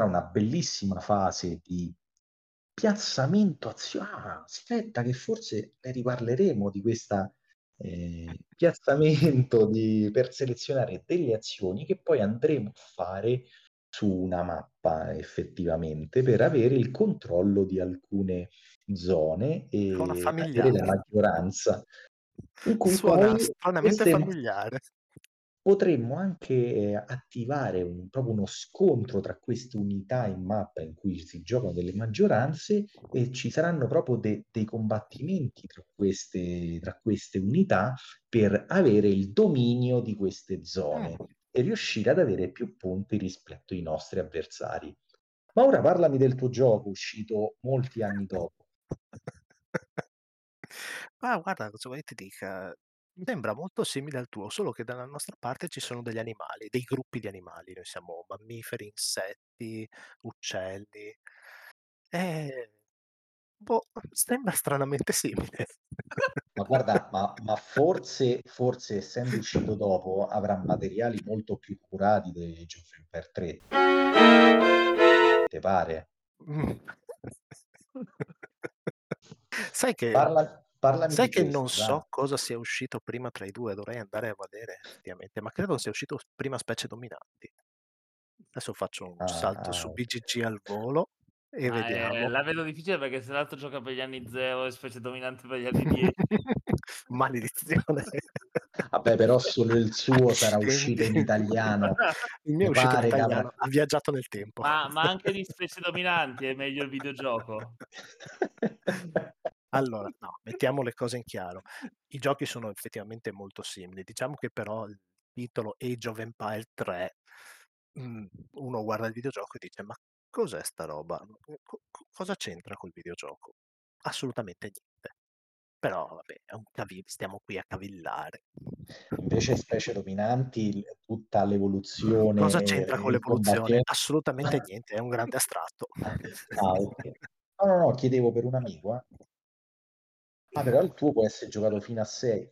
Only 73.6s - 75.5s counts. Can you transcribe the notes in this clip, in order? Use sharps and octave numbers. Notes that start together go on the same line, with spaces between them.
C#4 F#4
A#3 E4 A4 D#5 E5 G5
F4 C5
F4 A4 B4 E5 A#5